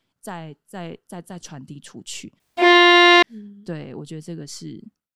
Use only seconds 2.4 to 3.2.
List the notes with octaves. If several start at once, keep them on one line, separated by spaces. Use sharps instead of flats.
F4